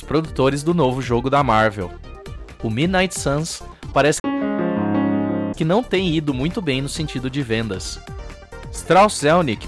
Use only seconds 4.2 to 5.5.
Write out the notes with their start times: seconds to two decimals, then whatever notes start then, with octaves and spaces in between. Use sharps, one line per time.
4.24 C#4
4.41 G#3
4.59 F3
4.76 G#2
4.94 C#4
5.12 G#3
5.29 F3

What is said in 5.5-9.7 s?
que não tem ido muito bem no sentido de vendas. Strauss Zelnick,